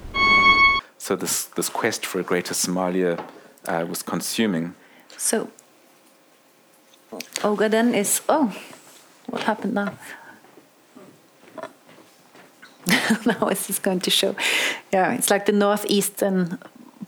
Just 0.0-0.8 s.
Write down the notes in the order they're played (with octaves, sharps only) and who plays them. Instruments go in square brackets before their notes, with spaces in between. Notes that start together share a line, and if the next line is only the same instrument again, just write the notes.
[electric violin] C#6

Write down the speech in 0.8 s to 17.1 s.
So this, this quest for a greater Somalia uh, was consuming. So Ogaden is oh, what happened now? now it's just going to show. Yeah, it's like the northeastern